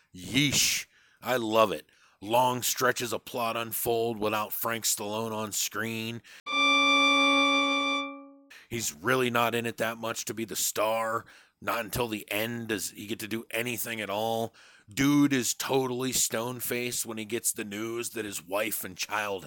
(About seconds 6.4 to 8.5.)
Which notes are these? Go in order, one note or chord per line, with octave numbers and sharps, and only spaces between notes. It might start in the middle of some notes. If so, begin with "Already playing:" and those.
C#4 D6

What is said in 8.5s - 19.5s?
He's really not in it that much to be the star. Not until the end does he get to do anything at all. Dude is totally stone faced when he gets the news that his wife and child